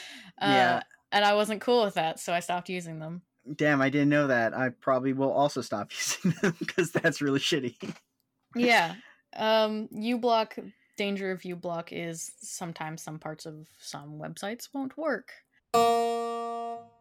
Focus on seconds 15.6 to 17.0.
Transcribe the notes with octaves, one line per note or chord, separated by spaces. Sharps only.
A#3